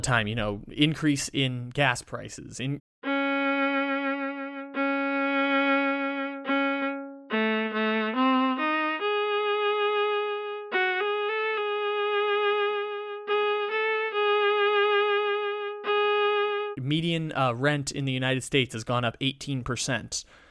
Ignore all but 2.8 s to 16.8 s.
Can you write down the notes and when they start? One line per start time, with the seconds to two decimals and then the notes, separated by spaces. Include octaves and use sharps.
3.04 C#4
4.75 C#4
6.46 C#4
7.30 A3
7.73 A3
8.16 C4
8.59 D#4
9.01 G#4
10.72 F#4
11.00 G#4
11.29 A4
11.57 G#4
13.27 G#4
13.71 A4
14.14 G#4
15.85 G#4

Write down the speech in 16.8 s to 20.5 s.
median uh, rent in the United States has gone up 18%.